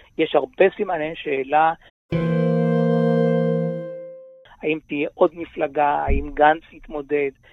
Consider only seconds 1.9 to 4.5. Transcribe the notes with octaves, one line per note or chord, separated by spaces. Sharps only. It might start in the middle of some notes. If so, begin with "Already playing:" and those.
E3 A#3 C5